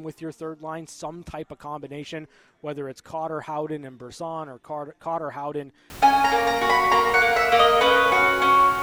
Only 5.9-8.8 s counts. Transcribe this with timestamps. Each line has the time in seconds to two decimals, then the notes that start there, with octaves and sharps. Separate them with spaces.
6.02 C#4 G#5
6.24 A#5
6.32 A#3
6.47 A#5
6.61 F#4
6.70 B5
6.91 A#3 A#5
7.14 F#5
7.22 A#3
7.36 E5
7.52 A#3
7.59 D#5
7.81 C#4 B4
8.12 F#4
8.42 C#4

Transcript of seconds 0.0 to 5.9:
with your third line, some type of combination, whether it's Cotter, Howden, and Brisson, or Cotter, Howden,